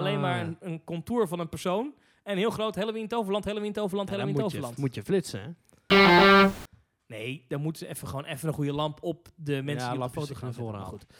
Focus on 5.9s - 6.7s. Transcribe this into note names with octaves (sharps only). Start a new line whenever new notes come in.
G3
F3
G3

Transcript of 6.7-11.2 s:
Nee, dan moeten ze even gewoon even een goede lamp op de mensen Ja, die op de foto gaan naar voren zetten.